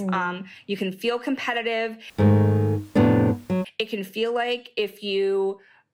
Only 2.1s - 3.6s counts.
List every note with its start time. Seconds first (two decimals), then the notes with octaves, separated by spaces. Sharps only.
2.18 G#2 D#3 A3
2.95 F2 A2 C3 B3 D4
3.50 F#3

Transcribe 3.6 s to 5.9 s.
It can feel like if you